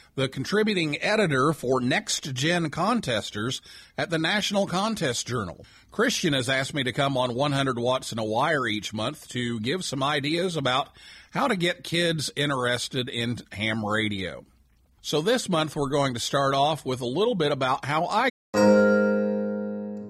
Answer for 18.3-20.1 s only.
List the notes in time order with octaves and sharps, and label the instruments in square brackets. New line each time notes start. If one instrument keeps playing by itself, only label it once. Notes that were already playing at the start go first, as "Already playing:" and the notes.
[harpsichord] G#2 A#4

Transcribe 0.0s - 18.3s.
the contributing editor for Next Gen Contesters at the National Contest Journal. Christian has asked me to come on 100 Watts in a Wire each month to give some ideas about how to get kids interested in ham radio. So this month we're going to start off with a little bit about how I